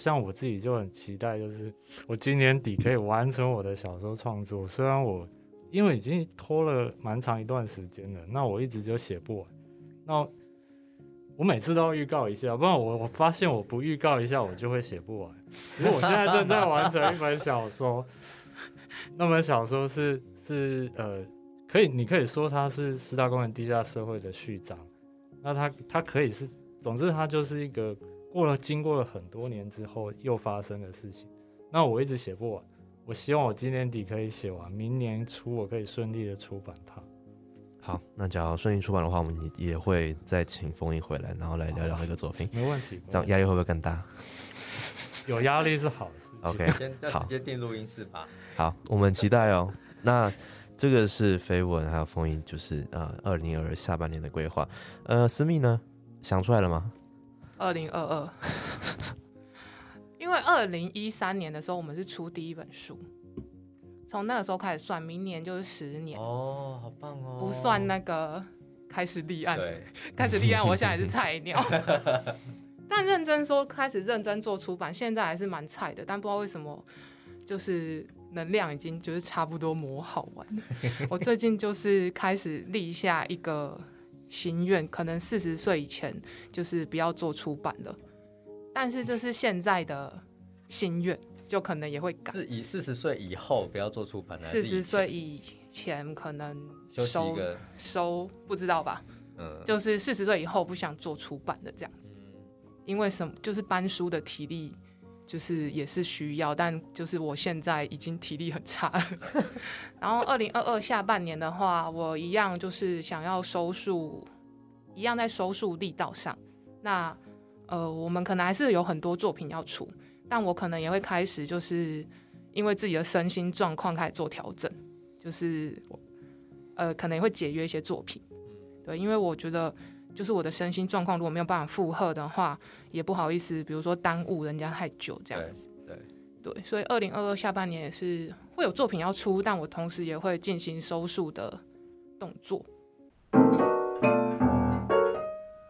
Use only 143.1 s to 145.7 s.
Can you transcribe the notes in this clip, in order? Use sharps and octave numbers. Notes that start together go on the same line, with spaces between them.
B2 D#3 F3 A3 A#3 C4
D4 F#4 A#4 B4 D#5
B2 A3 F4 D5 D#7
D#1 B2
F#4 A4 A#4 C#5
D#5